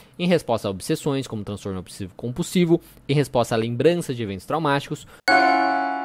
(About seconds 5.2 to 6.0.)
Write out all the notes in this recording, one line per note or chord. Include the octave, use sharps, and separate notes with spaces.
C#4 E4 F4 F#5 F#6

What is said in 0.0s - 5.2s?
em resposta a obsessões, como transtorno obsessivo compulsivo, em resposta a lembranças de eventos traumáticos,